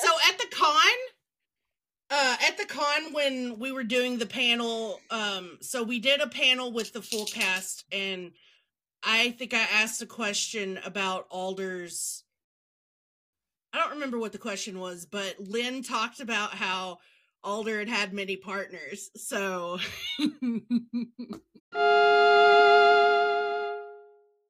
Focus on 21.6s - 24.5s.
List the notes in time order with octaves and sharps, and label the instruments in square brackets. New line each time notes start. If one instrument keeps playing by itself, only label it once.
[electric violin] G#4 F5